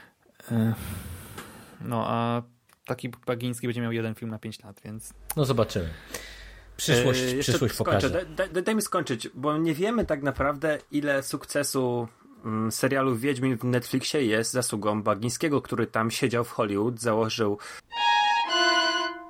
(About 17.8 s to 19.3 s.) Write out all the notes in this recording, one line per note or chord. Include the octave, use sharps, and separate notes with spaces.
G#5 A#5
E4 F4 C6 F#6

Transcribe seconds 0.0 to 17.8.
Y, no a taki Bagiński będzie miał jeden film na 5 lat, więc... No zobaczymy. Przyszłość, przyszłość pokaże. Daj, daj, daj mi skończyć, bo nie wiemy tak naprawdę, ile sukcesu serialu Wiedźmin w Netflixie jest zasługą Bagińskiego, który tam siedział w Hollywood, założył